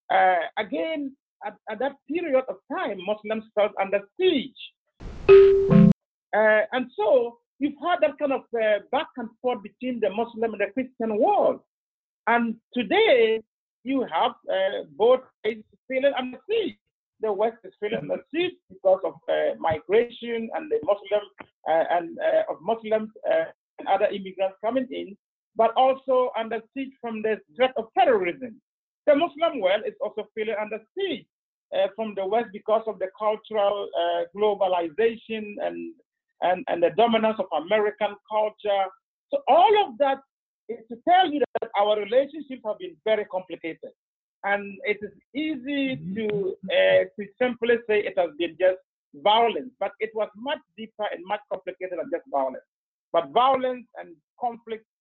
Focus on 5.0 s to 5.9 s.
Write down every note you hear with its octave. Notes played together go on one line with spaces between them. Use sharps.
G4
D3 F3 G#3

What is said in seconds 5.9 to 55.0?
Uh, and so you've had that kind of uh, back and forth between the Muslim and the Christian world. And today, you have uh, both sides feeling under siege. The West is feeling siege because of uh, migration and the Muslim uh, and uh, of Muslims and other immigrants coming in, but also under siege from the threat of terrorism. The Muslim world is also feeling under siege uh, from the West because of the cultural uh, globalization and, and, and the dominance of American culture. So all of that is to tell you that our relationships have been very complicated. And it is easy to, uh, to simply say it has been just violence, but it was much deeper and much complicated than just violence. But violence and conflict